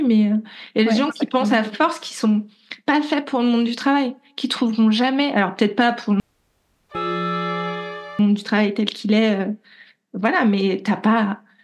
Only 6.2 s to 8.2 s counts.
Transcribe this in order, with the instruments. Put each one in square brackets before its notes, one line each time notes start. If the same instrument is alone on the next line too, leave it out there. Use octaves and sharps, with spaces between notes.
[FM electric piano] F3 [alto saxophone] G#4 [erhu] D5 [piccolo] E6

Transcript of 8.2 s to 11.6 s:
monde du travail tel qu'il est, euh, voilà, mais t'as pas